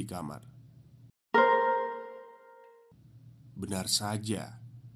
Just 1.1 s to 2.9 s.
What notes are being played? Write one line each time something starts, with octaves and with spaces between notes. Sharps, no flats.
A#4 C5